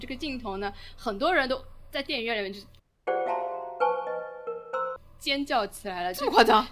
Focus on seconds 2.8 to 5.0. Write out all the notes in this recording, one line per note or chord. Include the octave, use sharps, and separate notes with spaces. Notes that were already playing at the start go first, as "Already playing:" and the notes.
F4 G4 G#4 C5 D5 F#5
F#4 E5 F5 A5 A#5 C6
B4 C5 G#5 A5 C#6
D#5
A#4
C5 A#5 C6 E6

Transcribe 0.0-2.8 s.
这个镜头呢，很多人都。在电影院里面就